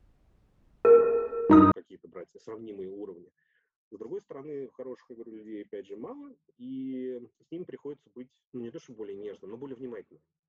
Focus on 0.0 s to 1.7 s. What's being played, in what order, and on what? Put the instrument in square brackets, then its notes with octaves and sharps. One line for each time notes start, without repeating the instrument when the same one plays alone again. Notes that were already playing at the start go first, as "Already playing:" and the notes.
[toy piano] A#4
[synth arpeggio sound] G2 D#4 D#6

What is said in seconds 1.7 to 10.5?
какие-то брать сравнимые уровни. С другой стороны, хороших, я говорю, людей, опять же, мало, и с ними приходится быть, ну, не то, что более нежным, но более внимательным.